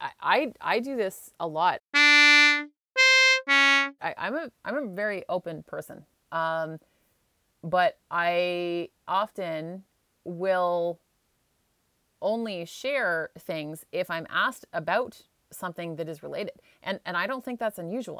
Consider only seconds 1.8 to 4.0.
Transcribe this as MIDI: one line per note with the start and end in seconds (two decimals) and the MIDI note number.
1.95 2.62 62
2.98 3.35 72
3.48 3.85 61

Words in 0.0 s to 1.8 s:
I, I do this a lot.